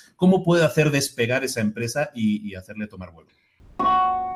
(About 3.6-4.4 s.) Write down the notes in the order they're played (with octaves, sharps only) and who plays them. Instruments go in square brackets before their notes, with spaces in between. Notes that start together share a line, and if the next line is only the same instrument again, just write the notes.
[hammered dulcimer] F#4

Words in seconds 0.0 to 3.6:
¿Cómo puede hacer despegar esa empresa y, hacerle tomar vuelo?